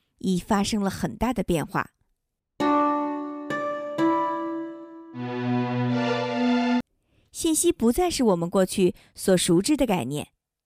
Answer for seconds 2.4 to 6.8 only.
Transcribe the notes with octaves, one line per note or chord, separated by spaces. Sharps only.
D4 F#4
D5
E4 D5
B2 B3
A#4 B4 D5 F5 A5
B3 F5 A5